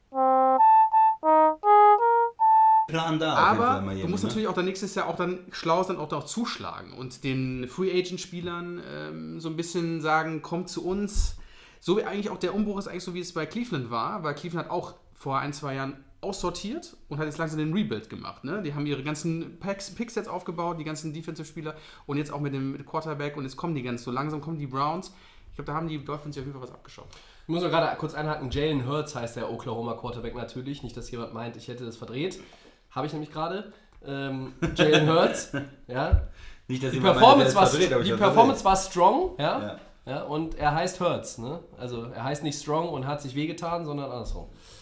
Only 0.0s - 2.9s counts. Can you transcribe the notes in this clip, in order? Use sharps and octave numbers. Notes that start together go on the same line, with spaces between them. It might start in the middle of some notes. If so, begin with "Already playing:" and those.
C4
A5
A5
D#4
G#4
A#4
A5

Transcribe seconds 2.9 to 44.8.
Plan da Aber Miami, du musst ne? natürlich auch dann nächstes Jahr auch dann schlau sein, auch da auch zuschlagen und den Free Agent Spielern ähm, so ein bisschen sagen, kommt zu uns. So wie eigentlich auch der Umbruch ist eigentlich so, wie es bei Cleveland war, weil Cleveland hat auch vor ein, zwei Jahren aussortiert und hat jetzt langsam den Rebuild gemacht. Ne? Die haben ihre ganzen Packs, Picks jetzt aufgebaut, die ganzen Defensive-Spieler und jetzt auch mit dem, mit Quarterback und jetzt kommen die ganz so langsam, kommen die Browns. Ich glaube, da haben die Dolphins sich auf jeden Fall was abgeschaut. Ich muss noch gerade kurz einhaken, Jalen Hurts heißt der Oklahoma Quarterback natürlich. Nicht, dass jemand meint, ich hätte das verdreht. Habe ich nämlich gerade. Ähm, Jalen Hurts, ja. Nicht, dass Die Performance, meint, war, verdreht, die Performance war strong, ja? Ja. ja. Und er heißt Hurts, ne? Also er heißt nicht strong und hat sich wehgetan, sondern andersrum.